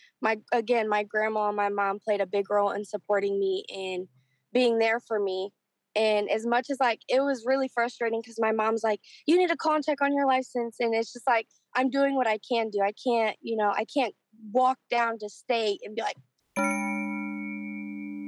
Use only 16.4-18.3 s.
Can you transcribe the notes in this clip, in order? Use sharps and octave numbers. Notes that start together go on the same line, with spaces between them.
G#3 D4 D7
C#7
D7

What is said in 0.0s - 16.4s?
my again, my grandma and my mom played a big role in supporting me and being there for me. And as much as like it was really frustrating because my mom's like, you need to call and check on your license. And it's just like, I'm doing what I can do. I can't, you know, I can't walk down to state and be like,